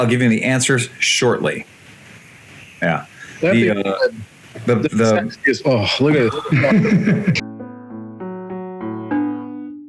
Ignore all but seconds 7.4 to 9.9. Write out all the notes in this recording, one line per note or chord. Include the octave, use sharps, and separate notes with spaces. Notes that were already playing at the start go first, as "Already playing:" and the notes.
Already playing: A2 C#4
B3
A2
F#3
F#3
A2
B3 D4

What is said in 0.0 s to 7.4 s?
I'll give you the answers shortly. Yeah. That'd The, be- uh, the, the, Sexiest- oh, look at this.